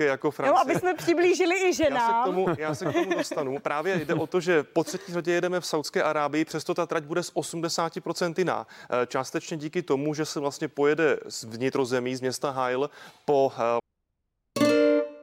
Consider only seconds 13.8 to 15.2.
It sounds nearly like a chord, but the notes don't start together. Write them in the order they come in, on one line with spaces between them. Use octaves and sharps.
C#5 D4 C5 A#4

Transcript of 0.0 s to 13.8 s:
jako Francie. Jo, aby jsme přiblížili i Já se, ženám. k tomu, já se k tomu dostanu. Právě jde o to, že po třetí řadě jedeme v Saudské Arábii, přesto ta trať bude z 80% jiná. Částečně díky tomu, že se vlastně pojede z vnitrozemí, z města Hail po eh,